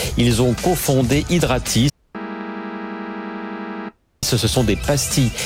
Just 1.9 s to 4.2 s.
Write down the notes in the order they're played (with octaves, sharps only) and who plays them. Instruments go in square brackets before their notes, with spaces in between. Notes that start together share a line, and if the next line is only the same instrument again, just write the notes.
[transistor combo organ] G3 G#3 A#3 E4